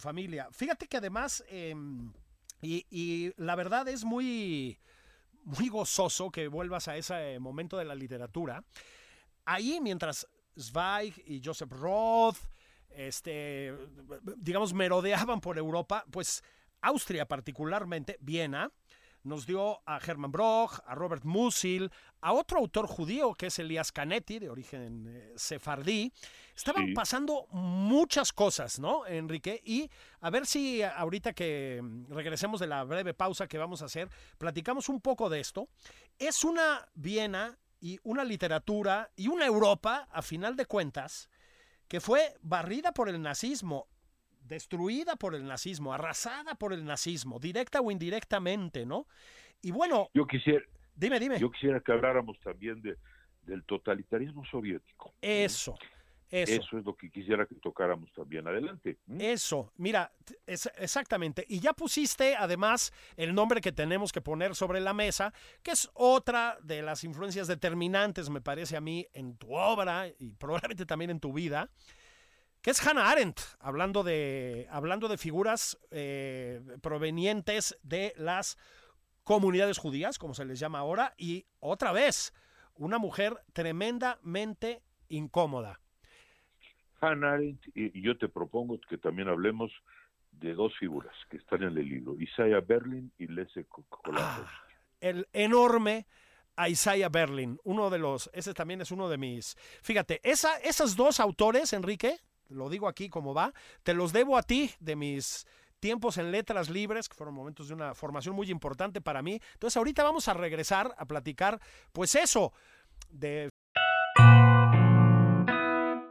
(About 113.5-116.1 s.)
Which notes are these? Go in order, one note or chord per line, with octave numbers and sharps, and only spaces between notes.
E5 F#5
A#2 B4 C5 F#5 D6
D3 F3 F#3
B3 E4 D#6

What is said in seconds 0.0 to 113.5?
familia. Fíjate que además, em, y, la verdad es muy, muy gozoso que vuelvas a ese momento de la literatura. Ahí, mientras Zweig y Joseph Roth, este, digamos, merodeaban por Europa, pues Austria particularmente, Viena, nos dio a Hermann Broch, a Robert Musil, a otro autor judío que es Elias Canetti, de origen eh, sefardí. Estaban pasando muchas cosas, ¿no, Enrique? Y a ver si ahorita que regresemos de la breve pausa que vamos a hacer, platicamos un poco de esto. Es una Viena y una literatura y una Europa, a final de cuentas, que fue barrida por el nazismo, destruida por el nazismo, arrasada por el nazismo, directa o indirectamente, ¿no? Y bueno... Yo quisiera... Dime, dime. Yo quisiera que habláramos también de, del totalitarismo soviético. Eso. Eso. es lo que quisiera que tocáramos también adelante. Eso, mira, es, exactamente. Y ya pusiste además el nombre que tenemos que poner sobre la mesa, que es otra de las influencias determinantes, me parece a mí, en tu obra y probablemente también en tu vida, que es Hannah Arendt, hablando de, hablando de figuras eh, provenientes de las comunidades judías, como se les llama ahora, y otra vez, una mujer tremendamente incómoda. Hannah Arendt, y yo te propongo que también hablemos de dos figuras que están en el libro, Isaiah Berlin y Lese ah, el enorme Isaiah Berlin, uno de los, ese también es uno de mis, fíjate, esa, esos dos autores, Enrique, lo digo aquí como va, te los debo a ti de mis tiempos en letras libres, que fueron momentos de una formación muy importante para mí. Entonces ahorita vamos a regresar a platicar, pues eso, de